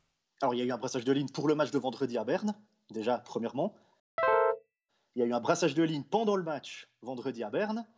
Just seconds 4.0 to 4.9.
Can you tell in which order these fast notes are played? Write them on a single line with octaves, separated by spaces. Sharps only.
E5 C5 A4 A#4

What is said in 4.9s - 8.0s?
Il y a eu un brassage de lignes pendant le match vendredi à Berne.